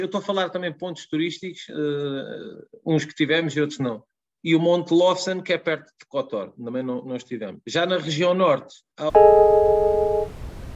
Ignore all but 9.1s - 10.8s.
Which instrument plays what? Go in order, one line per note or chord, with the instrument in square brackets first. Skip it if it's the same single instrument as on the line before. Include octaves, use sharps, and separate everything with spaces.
[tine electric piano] G#4 A4 D#5 G#5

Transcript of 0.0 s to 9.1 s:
eu estou a falar também de pontos turísticos, uh, uns que tivemos e outros não. E o Monte Lofsen, que é perto de Kotor, também não, não estivemos. Já na região norte, há